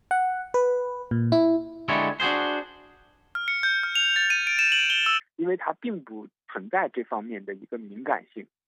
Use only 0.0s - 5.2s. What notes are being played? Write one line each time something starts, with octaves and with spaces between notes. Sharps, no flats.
F#5
B4
A#2
E4
D3 G#3 E4 G4 A4 C#5
D4 F#4 G#4 C5
F6
C#7
G6
F6
F7
A6
D#7
D7
E7
F#7
G7
E6